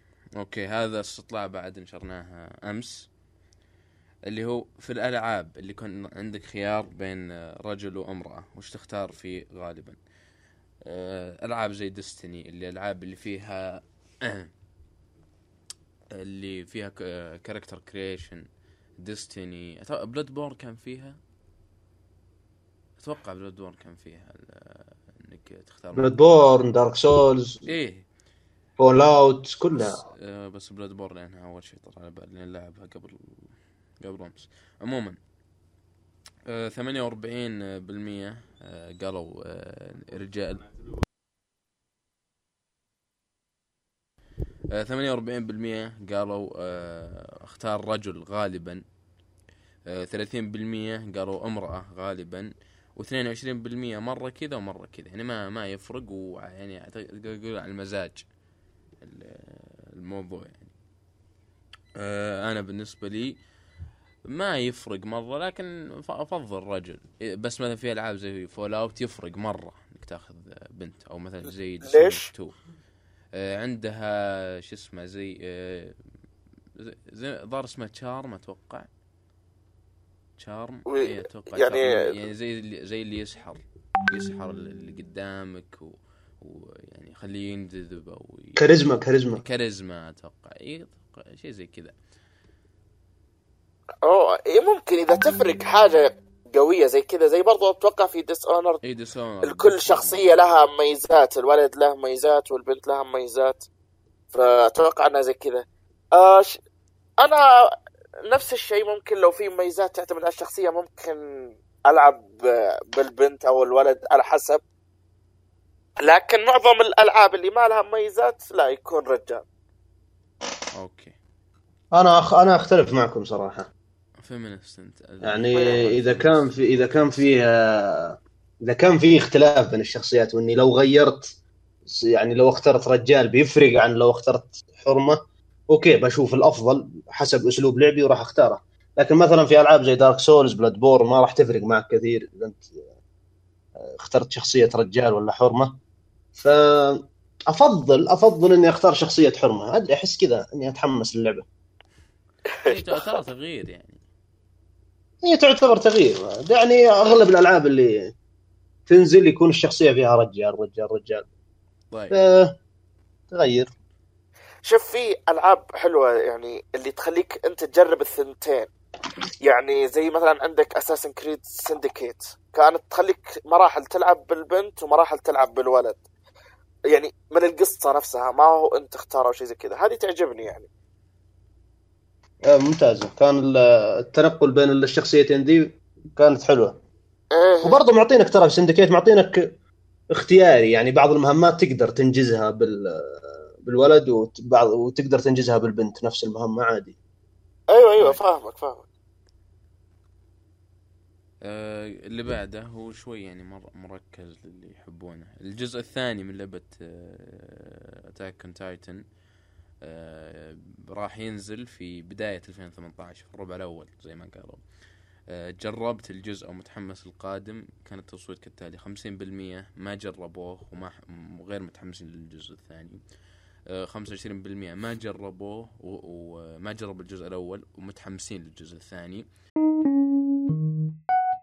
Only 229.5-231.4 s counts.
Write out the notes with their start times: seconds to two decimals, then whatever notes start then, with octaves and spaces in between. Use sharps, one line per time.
229.56 D#4
229.85 C#4
230.49 D#3
231.09 F#5